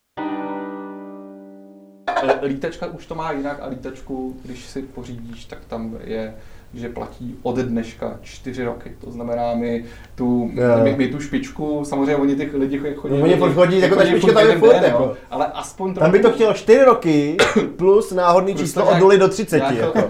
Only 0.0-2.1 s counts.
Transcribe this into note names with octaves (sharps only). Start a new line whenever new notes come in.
G3 D4 D#4 B4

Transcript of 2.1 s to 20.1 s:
lítačka už to má jinak a lítačku, když si pořídíš, tak tam je že platí od dneška čtyři roky. To znamená, my tu, yeah. my, my, tu špičku, samozřejmě oni těch lidi chodí. No, oni chodí, chodí jako ta špička tam je furt, jako. Ale aspoň trochu. Tam by to chtělo čtyři roky plus náhodný plus číslo od 0 do 30. Nějak jako.